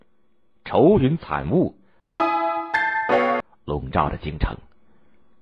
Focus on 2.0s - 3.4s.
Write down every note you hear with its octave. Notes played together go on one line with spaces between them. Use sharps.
E4 G#5 D#6
A5 G6 A6 C7
B3 F#4 A4 C#5 F5 G5